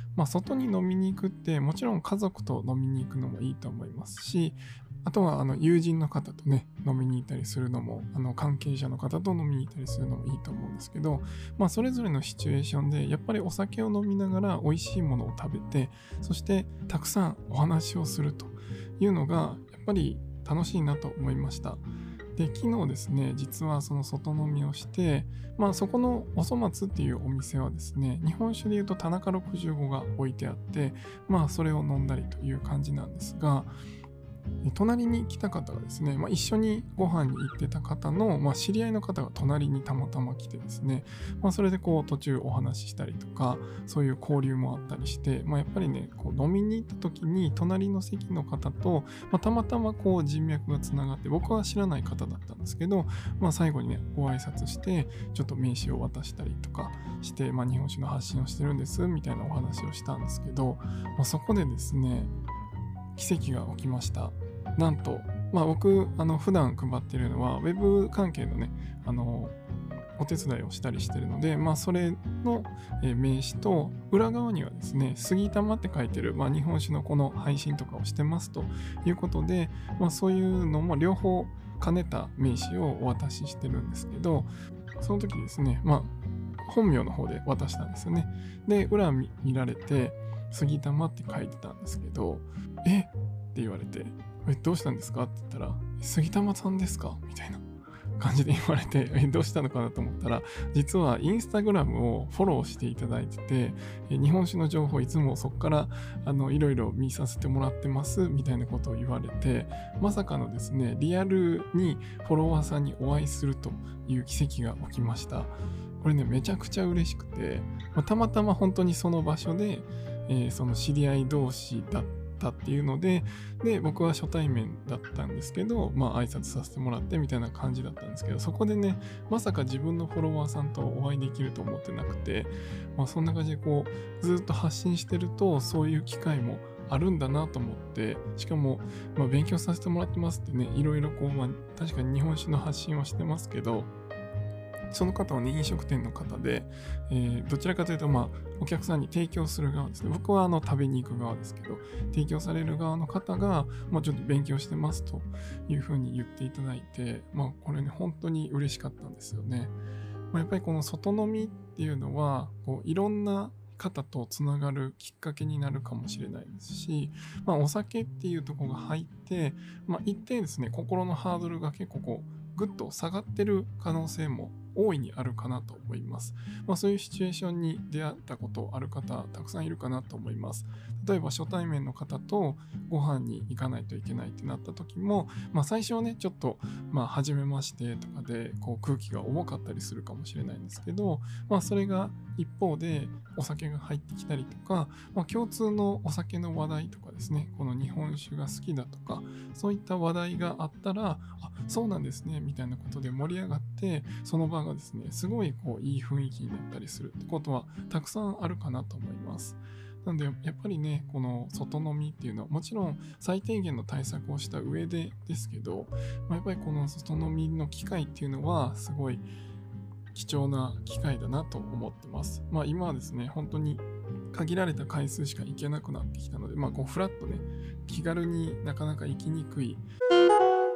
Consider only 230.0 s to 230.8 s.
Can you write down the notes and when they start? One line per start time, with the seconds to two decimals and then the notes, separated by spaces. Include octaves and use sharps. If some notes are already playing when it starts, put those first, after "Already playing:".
Already playing: B4
230.11 F4
230.29 G#4
230.40 F#4